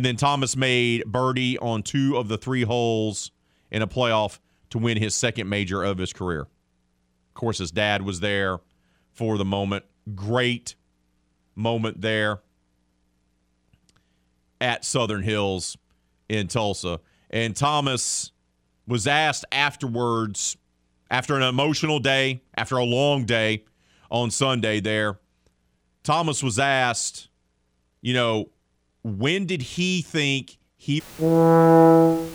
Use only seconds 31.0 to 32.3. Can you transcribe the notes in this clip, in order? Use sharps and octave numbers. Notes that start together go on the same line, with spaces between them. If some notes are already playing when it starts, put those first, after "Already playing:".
E3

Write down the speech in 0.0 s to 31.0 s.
then Thomas made birdie on two of the three holes in a playoff to win his second major of his career. Of course, his dad was there for the moment. Great moment there at Southern Hills in Tulsa. And Thomas was asked afterwards, after an emotional day, after a long day on Sunday there, Thomas was asked, you know, when did he think he